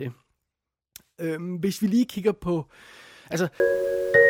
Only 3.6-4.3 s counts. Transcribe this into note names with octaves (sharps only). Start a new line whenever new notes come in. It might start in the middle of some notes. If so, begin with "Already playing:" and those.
Already playing: F#4 A#4 C#5 G#6
A#4 C#5 A#6